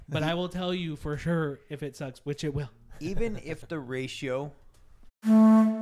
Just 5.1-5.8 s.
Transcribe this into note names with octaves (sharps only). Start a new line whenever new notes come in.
A3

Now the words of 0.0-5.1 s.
But I will tell you for sure if it sucks, which it will. Even if the ratio